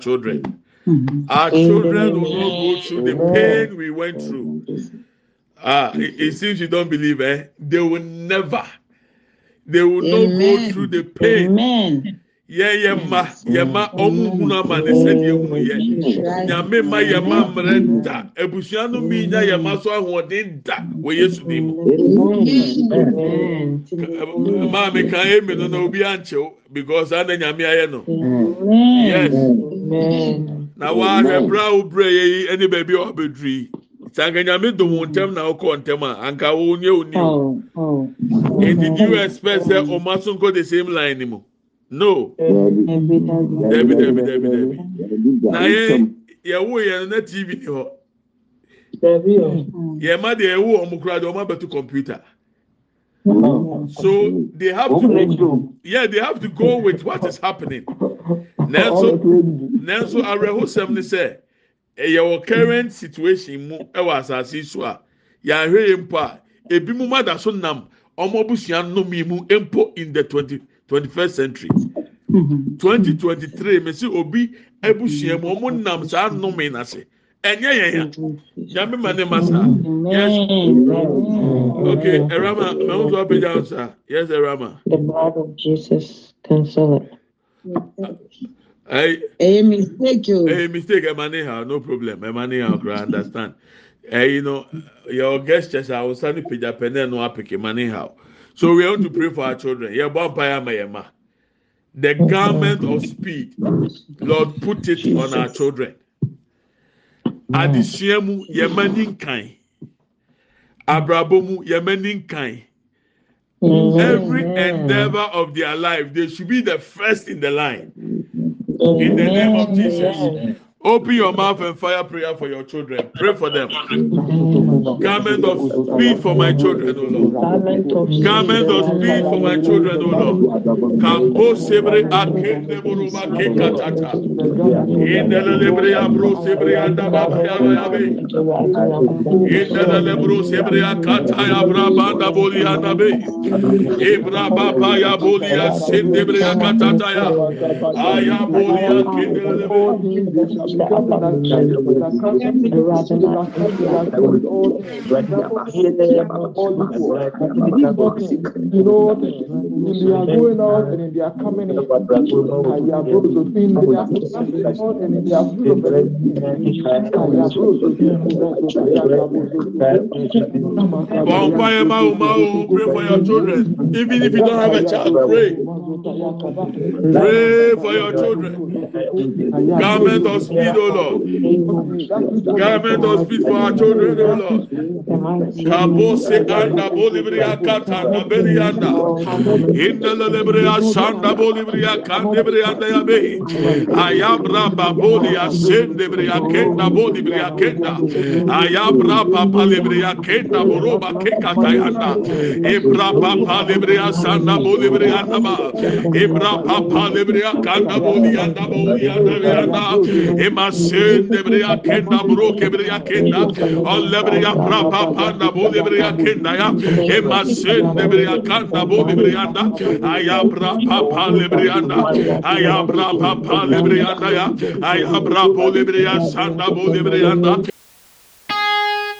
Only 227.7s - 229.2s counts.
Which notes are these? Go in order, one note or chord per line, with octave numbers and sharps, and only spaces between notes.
G#4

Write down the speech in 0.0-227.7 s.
children. Our children will not go through the pain we went through. Ah, it, it seems you don't believe, eh? They will never, they will not go through the pain. Amen. Yɛn yɛ ma yɛ ma ɔmo hunu ama ne sɛdeɛ hunu yɛ nyame ma yɛ ma mmerɛ da abusua no mi nya yɛ ma so ahoɔden da wɔ yesu dim Amen. maame kan emi no na obi ankyɛw because ana nyame ayɛ no. Yes. Amen. na wahwɛ bere a wobere yɛ yi ɛne baabi a wabɛduru yi sanka nyame dom wo ntɛm na wokɔ ntɛm a anka wo nye wo ni Oh, oh. and did you expect sɛ ɔmo aso nkɔ the same line ni mu no dabi dabi dabi dabi na yɛ yɛwo yɛn na tv ni hɔ. yɛn ma deɛ ɛwɔ ɔmo kura deɛ ɔmo abɛto computer so they have to yeah they have to go with what is happening nanso nanso awerɛhosɛm ni sɛ ɛyɛ wɔ current situation mu ɛwɔ asase yi so a yɛahwɛ yɛn mpo a ebi mu ma so nam ɔmo abusua nnome mu mpo in the twenty twenty first century. twenty twenty three mesi obi ebusua mu ɔmo nam saa nnome n'ase. Ɛnyɛ yɛn ya. Nyame ma ne ma saa yes. Okay ɛrama mɛmu sɔ apagya ho saa yes Erama. the blood of jesus cancel it. ɛyɛ hey, eh, mistake o. Hey, eh, ɛyɛ mistake ɛma ne ha no problem. Ɛma ne ha kora understand. Eh, Ɛyi no your ɔgɛst kyɛ sɛ awosan ne pagya pɛ ne no apeke ma ne ha. o. So we have to pray for our children. Yẹ bọ́ mpa ya ma yẹ ma. the garment of speed lord put it on our children. Adesua mu yɛma ni nkan abrabɔ mu yɛma ni nkan every endeavor of their life they should be the first in the line. In the name of jesus open your mouth and fire prayer for your children. Pray for them. Garment of speed for my children o lord. Garment of speed. For my children o lord. Kambo sebre akende buruba ke katata. Indele lebre abro sebre anda baba ya ya indele lebro sebre akata ya braba anda boli anda be. Ibra baba ya boli ya sende bre ya. Aya boli ya kendele lebre You know, in their going out and in their coming in, I have those who think they are coming out and in their food of I have those who Bon fire, mau, mau, pray for your children. Even if you don't have a child, pray. Pray for your children. Garment of speed, O Lord. Government of speed for our children, O Lord. Kabose anda bolibria kata na berianda. Inda lebria sanda bolibria kande brianda ya be. Ayabra babolia sende bria kenda bolibria kenda. Ayabra papa lebria kenda boroba keka tayanda. Ebra papa lebria sanda bolibria kaba. Ebra papa lebria kanda bolia kanda bolia kanda. Emasen debriya kenda bro kebriya kenda. Allebriya prapa panda bo debriya kenda ya. Emasen debriya kanda bo debriya da. Ayabra papa lebriya da. Ayabra papa lebriya da ya. Ayabra bo lebriya sanda bo debriya da.